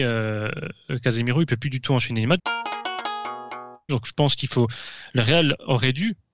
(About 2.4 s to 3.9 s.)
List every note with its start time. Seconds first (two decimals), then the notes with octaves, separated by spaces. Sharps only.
2.46 A#3 A#4
2.66 G#4
2.72 A#3
2.85 F#4
2.99 A#3
3.05 G#4
3.25 B2
3.51 B2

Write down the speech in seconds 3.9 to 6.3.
Donc je pense qu'il faut. Le Real aurait dû,